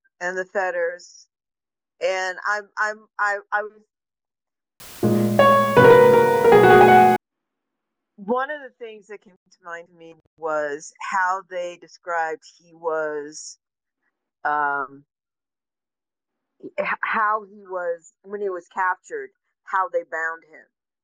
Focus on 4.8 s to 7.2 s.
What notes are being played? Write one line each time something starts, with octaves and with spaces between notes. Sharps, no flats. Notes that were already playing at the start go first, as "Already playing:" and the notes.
A#2 G#3
C#5
C#3 F#3 B4
A#4
B4
A#4
A#4
B2 F#3 G#4
F#4
G#4
G#5
F#5